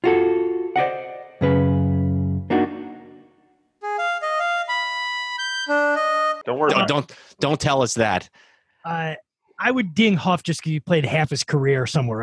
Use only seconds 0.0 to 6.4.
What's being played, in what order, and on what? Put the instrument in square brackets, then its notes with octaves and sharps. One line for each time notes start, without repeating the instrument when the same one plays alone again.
[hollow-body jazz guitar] F4 F#4 A4
C5 D5 D#5 F#5
F#2 C#3 B4
A#3 D4 D#4 F#4
[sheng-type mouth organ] G#4
F5
D#5
F5
B5
G6
D4
D#5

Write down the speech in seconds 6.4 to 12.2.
Don't worry. Don't don't, don't tell us that. Uh, I would ding Huff just because he played half his career somewhere